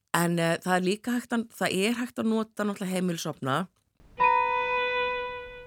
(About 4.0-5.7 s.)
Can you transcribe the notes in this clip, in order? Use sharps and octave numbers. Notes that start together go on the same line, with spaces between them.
B4 A#5 B5 D#7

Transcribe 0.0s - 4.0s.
en uh, það er líka hægt að, það er hægt að nota náttúrulega heimilsopna